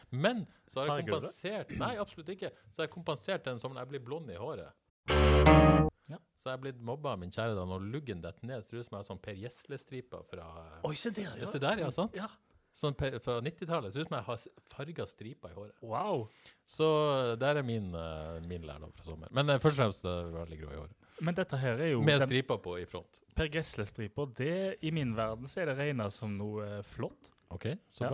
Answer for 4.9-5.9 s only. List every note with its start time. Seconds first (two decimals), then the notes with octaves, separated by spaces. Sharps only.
5.10 D2 F#4 A4 C5
5.46 D#3 F3 D4 A#4 C#5 D#5